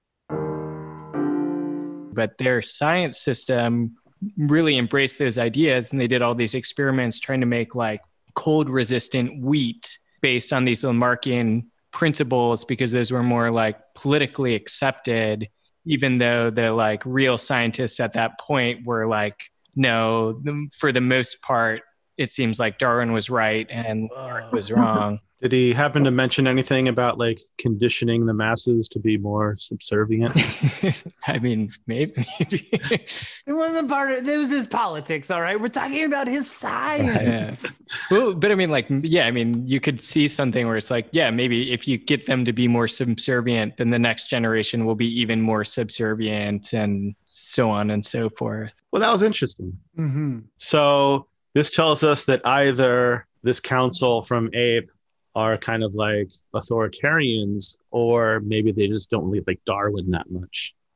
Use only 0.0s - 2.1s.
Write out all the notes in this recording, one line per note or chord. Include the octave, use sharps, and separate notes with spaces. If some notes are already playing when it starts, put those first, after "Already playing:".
D#2 D#3 G3
D3 F3 C4 G4